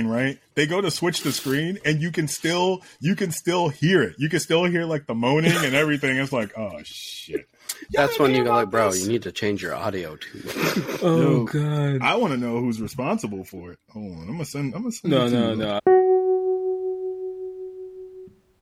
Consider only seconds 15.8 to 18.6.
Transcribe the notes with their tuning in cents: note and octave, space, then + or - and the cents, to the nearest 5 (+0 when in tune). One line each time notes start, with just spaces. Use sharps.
F#4 +15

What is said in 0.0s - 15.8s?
right? They go to switch the screen, and you can still you can still hear it. You can still hear like the moaning and everything. It's like, oh shit. That's when you go like, bro, this? you need to change your audio too. Oh Yo, god. I want to know who's responsible for it. Hold on, I'm gonna send. I'm gonna send. No, it no, you. no,